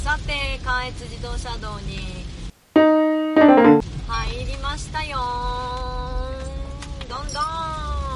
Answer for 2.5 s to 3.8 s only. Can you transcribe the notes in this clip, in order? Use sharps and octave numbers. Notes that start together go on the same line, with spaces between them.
D#4
D#4
D4
C4
A#3
D3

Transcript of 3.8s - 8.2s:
入りましたよどんどん。